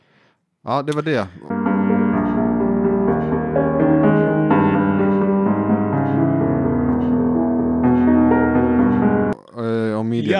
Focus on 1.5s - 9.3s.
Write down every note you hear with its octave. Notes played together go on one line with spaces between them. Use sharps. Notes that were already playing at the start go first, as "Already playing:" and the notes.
Already playing: G2 A#3
G2
A#3
A#1
A#1
G3
G3
D#2
D#2
C#4
D#3
G#3
D#3
G2
G2
G3
G3
G#2
G#2
C#3
E3
E1
E1
E2
E1
E3
E1
B2
D#4
A#4
B2
G2
G#3